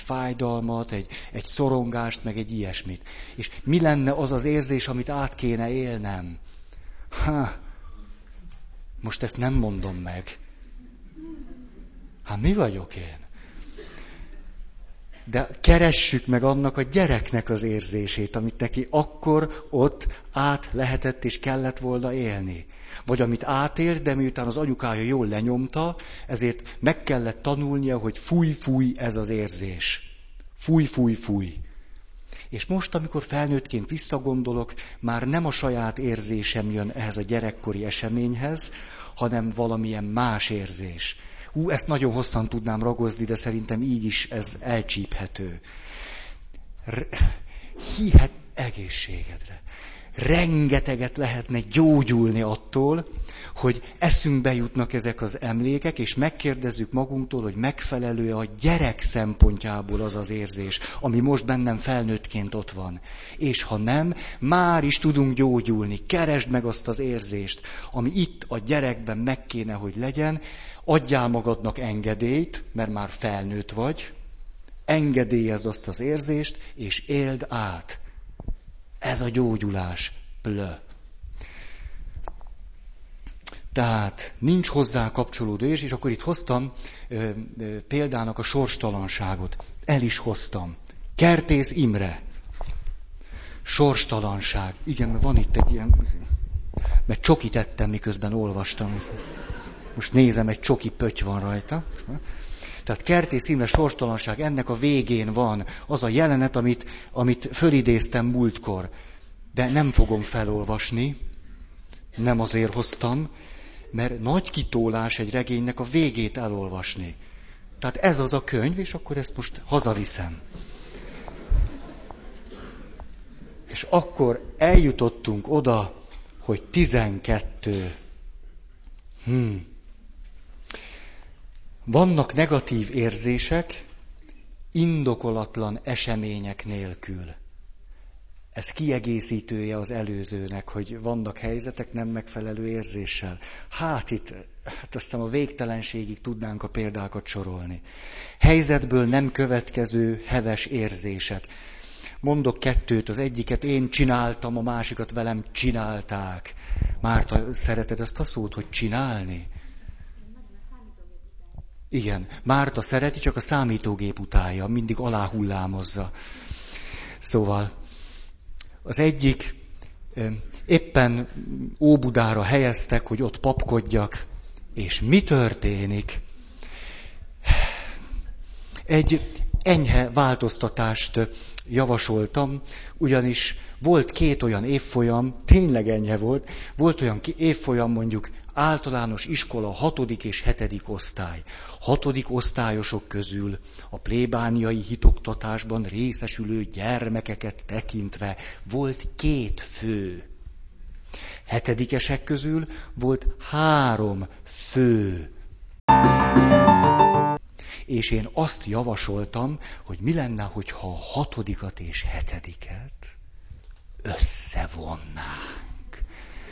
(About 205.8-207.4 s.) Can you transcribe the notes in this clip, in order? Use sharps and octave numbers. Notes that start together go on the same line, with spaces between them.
C2 A5
C3
C2
C3
F#2 D5
F#2 A5
D3 A#5
G3 A5
D3 A5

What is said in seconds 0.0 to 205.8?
fájdalmat, egy, egy szorongást, meg egy ilyesmit. És mi lenne az az érzés, amit át kéne élnem? Ha, most ezt nem mondom meg. Hát mi vagyok én? De keressük meg annak a gyereknek az érzését, amit neki akkor ott át lehetett és kellett volna élni. Vagy amit átélt, de miután az anyukája jól lenyomta, ezért meg kellett tanulnia, hogy fúj, fúj ez az érzés. Fúj, fúj, fúj. És most, amikor felnőttként visszagondolok, már nem a saját érzésem jön ehhez a gyerekkori eseményhez, hanem valamilyen más érzés. Hú, ezt nagyon hosszan tudnám ragozni, de szerintem így is ez elcsíphető. Hihet egészségedre. Rengeteget lehetne gyógyulni attól, hogy eszünkbe jutnak ezek az emlékek, és megkérdezzük magunktól, hogy megfelelő a gyerek szempontjából az az érzés, ami most bennem felnőttként ott van. És ha nem, már is tudunk gyógyulni. Keresd meg azt az érzést, ami itt a gyerekben meg kéne, hogy legyen, adjál magadnak engedélyt, mert már felnőtt vagy, engedélyezd azt az érzést, és éld át. Ez a gyógyulás. Plö. Tehát nincs hozzá kapcsolódó és, és akkor itt hoztam ö, ö, példának a sorstalanságot. El is hoztam. Kertész Imre. Sorstalanság. Igen, mert van itt egy ilyen... Mert csokit ettem, miközben olvastam. Most nézem, egy csoki pöty van rajta. Tehát kertész Imre sorstalanság, ennek a végén van az a jelenet, amit, amit fölidéztem múltkor. De nem fogom felolvasni, nem azért hoztam, mert nagy kitólás egy regénynek a végét elolvasni. Tehát ez az a könyv, és akkor ezt most hazaviszem. És akkor eljutottunk oda, hogy 12. Hmm. Vannak negatív érzések, indokolatlan események nélkül. Ez kiegészítője az előzőnek, hogy vannak helyzetek nem megfelelő érzéssel. Hát itt, hát aztán a végtelenségig tudnánk a példákat sorolni. Helyzetből nem következő heves érzések. Mondok kettőt, az egyiket én csináltam, a másikat velem csinálták. Márta, szereted ezt a szót, hogy csinálni? Igen, Márta szereti, csak a számítógép utálja, mindig aláhullámozza. Szóval, az egyik, éppen Óbudára helyeztek, hogy ott papkodjak, és mi történik? egy enyhe változtatást javasoltam, ugyanis volt két olyan évfolyam, tényleg enyhe volt, volt olyan évfolyam mondjuk általános iskola hatodik és hetedik osztály. Hatodik osztályosok közül a plébániai hitoktatásban részesülő gyermekeket tekintve volt két fő. Hetedikesek közül volt három fő.